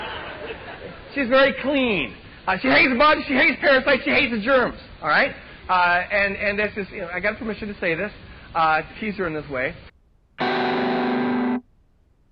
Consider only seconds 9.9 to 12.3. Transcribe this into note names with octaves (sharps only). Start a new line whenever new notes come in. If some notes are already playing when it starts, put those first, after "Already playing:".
A3 B3 F#4 G4